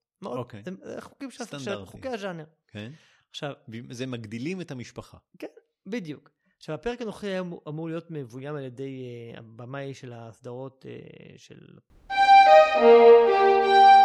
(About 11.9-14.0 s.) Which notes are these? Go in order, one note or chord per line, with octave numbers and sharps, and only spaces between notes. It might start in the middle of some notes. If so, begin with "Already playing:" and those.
G5
D#5
A#3
G4
G5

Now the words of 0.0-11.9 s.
מאוד, אוקיי. זה חוקים של חוקי הז'אנר. כן. עכשיו... זה מגדילים את המשפחה. כן, בדיוק. עכשיו הפרק הנוכחי היה אמור להיות מבוים על ידי uh, הבמאי של הסדרות uh, של